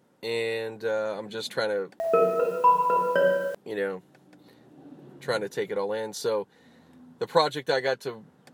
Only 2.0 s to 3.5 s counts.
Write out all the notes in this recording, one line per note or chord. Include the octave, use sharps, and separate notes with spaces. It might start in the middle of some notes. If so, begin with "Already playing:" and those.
Already playing: E5
A#4
B4
B5
B4
C#5